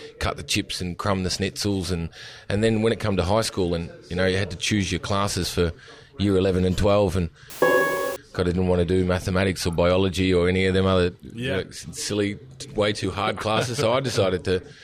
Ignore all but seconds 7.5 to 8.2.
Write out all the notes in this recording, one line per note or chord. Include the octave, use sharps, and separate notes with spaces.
C#5